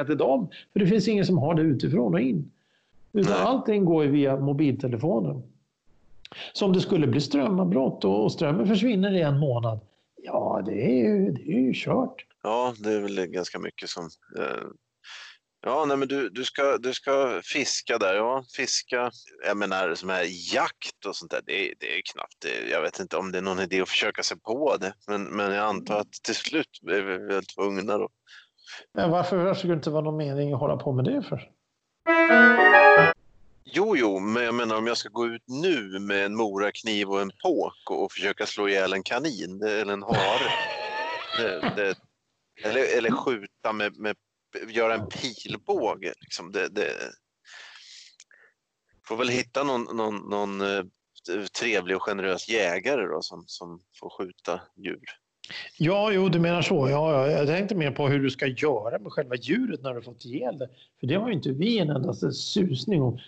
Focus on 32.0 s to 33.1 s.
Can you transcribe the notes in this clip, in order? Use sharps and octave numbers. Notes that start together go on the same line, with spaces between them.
E4
A#3 B3
D4 F#4 G#4 A#5
G#4 D5 G5 G#5
E2 G2 E3 G4 B4 E5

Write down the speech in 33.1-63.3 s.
Jo, jo, men jag menar om jag ska gå ut nu med en morakniv och en påk och, och försöka slå ihjäl en kanin eller en hare. Det, det, eller, eller skjuta med, med göra en pilbåge. Liksom. Det, det, får väl hitta någon, någon, någon eh, trevlig och generös jägare då, som, som får skjuta djur. Ja, jo, du menar så. Ja, ja, jag tänkte mer på hur du ska göra med själva djuret när du fått ihjäl det. För det har ju inte vi en endaste susning om.